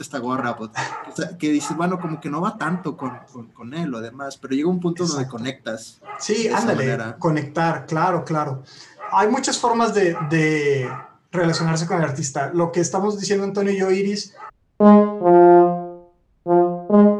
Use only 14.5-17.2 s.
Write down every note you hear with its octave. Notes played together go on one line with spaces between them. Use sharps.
G#3
F3
F3
G#3